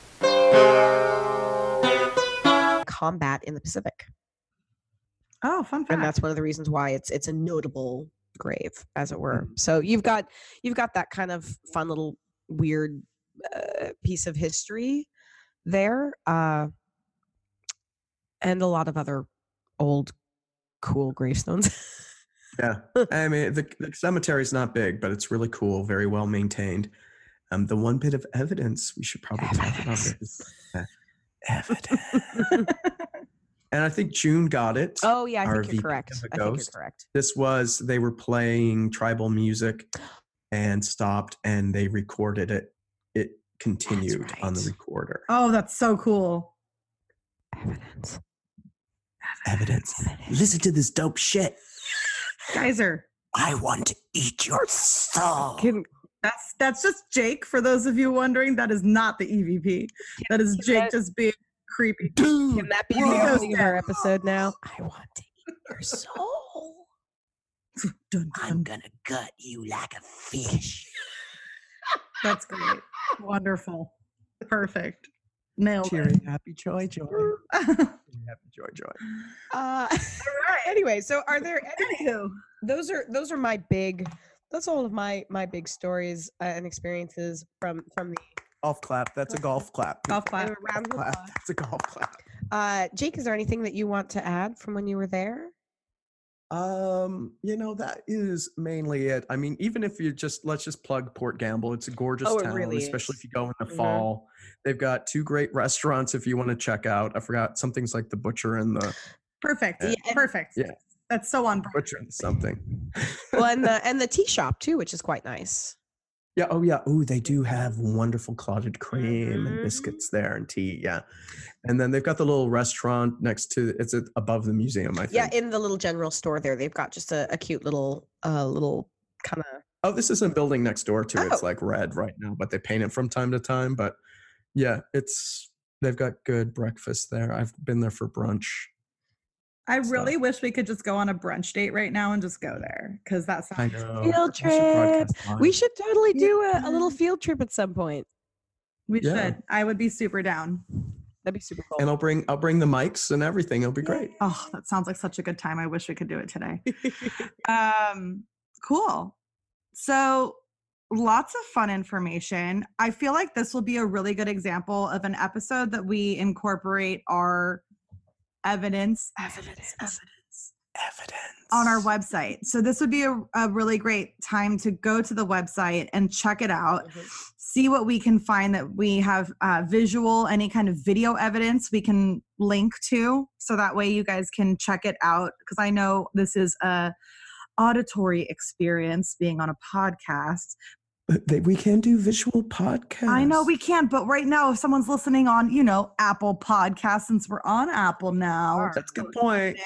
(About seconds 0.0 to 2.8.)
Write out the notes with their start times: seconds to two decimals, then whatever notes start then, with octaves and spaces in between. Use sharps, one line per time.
0.21 G2 C5
0.51 C3 G#3
1.83 B2 B3
2.17 B4
2.44 C#4 E4